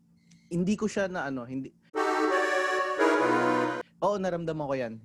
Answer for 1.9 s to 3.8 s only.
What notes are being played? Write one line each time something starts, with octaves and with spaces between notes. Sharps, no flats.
D#4 F#4 G4 A4
F#4 C#5 D5
D#4 E4 G#4 A#4 B4 C#5
B2 F#3 D#4 F4 B4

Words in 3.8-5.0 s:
Oo, naramdaman ko 'yan.